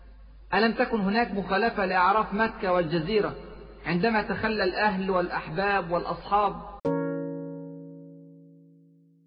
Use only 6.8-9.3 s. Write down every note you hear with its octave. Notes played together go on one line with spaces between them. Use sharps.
E3 C#4 A#4 C#5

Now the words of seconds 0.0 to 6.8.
ألم تكن هناك مخالفة لأعراف مكة والجزيرة عندما تخلى الأهل والأحباب والأصحاب